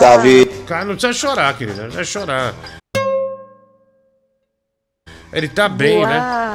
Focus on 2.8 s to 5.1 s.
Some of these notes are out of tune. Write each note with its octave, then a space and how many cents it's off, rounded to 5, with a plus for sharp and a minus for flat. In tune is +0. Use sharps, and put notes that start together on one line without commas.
C5 +40